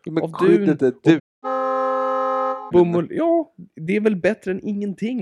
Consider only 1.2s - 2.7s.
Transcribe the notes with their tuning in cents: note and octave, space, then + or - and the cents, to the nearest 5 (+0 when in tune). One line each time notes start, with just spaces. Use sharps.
C4 +5 G#4 +30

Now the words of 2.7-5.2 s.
bomull. Ja, det är väl bättre än ingenting.